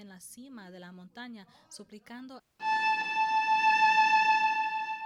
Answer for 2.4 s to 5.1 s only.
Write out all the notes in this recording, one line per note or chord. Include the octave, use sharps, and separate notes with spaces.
A5
A5